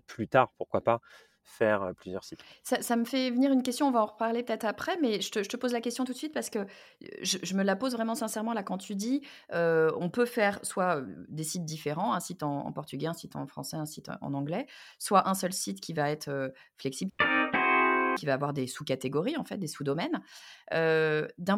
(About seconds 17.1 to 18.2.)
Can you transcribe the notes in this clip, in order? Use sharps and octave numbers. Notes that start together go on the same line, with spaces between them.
C4 D#4 A#4 D5
C4 E4 F#4 G#4 C5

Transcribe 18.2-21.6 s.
qui va avoir des sous-catégories en fait, des sous-domaines. d'un